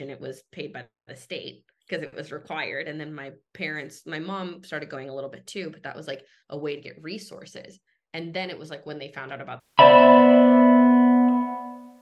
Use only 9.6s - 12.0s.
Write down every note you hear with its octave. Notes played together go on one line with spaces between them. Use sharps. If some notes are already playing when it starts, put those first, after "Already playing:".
B3 C5 D5 E5 B5